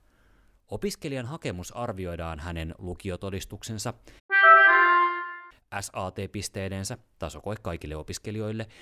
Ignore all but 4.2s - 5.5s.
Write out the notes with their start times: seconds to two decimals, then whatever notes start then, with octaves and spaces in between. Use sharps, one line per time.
4.32 G4
4.44 E5
4.56 G4
4.68 F4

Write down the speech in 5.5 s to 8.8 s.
SAT-pisteidensä, tasokoe kaikille opiskelijoille,